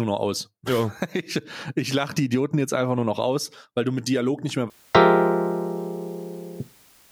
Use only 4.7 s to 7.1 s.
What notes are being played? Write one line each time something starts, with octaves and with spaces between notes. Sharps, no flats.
F3 G#3 F4 G4 A#4 E5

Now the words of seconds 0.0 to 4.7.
nur noch aus. Ja. Ich, ich lach die Idioten jetzt einfach nur noch aus, weil du mit Dialog nicht mehr